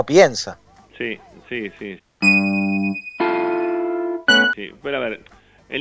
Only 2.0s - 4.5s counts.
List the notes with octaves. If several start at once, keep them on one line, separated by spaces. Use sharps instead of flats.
G2 D#7
E4 F4 A4
A3 B3 C#4 F#6